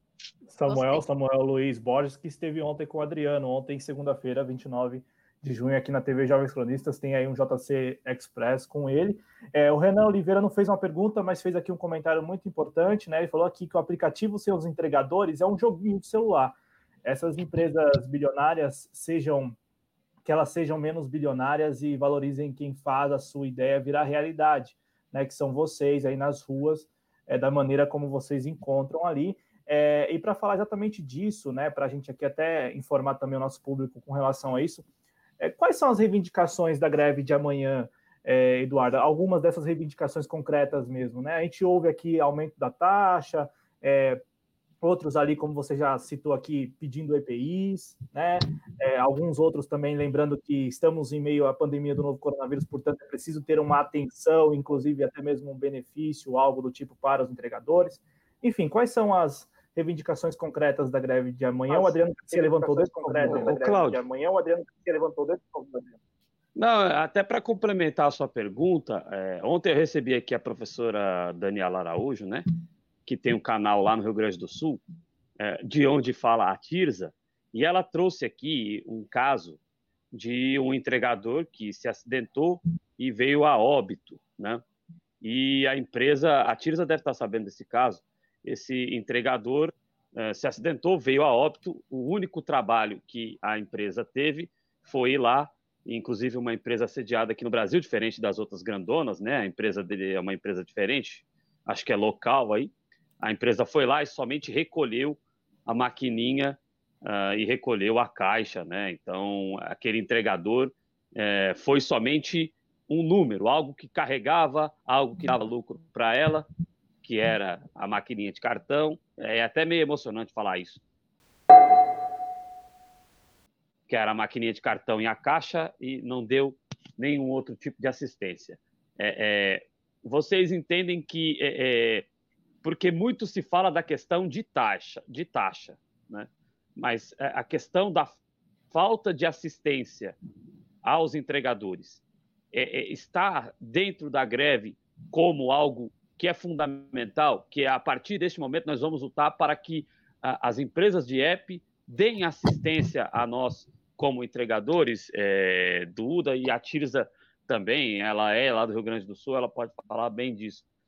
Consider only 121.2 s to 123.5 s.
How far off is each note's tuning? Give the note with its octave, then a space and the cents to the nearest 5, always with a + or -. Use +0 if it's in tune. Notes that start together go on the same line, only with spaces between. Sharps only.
F#5 -15